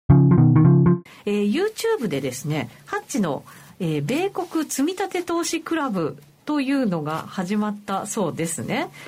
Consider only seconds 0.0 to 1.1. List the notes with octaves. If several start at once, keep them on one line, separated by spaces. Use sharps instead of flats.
C#3 F3
F3
B2 D#3
D#3
C#3 F3
F3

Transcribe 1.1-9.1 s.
えー、YouTube でですね、ハッチの、えー、米国積立投資クラブというのが始まったそうですね。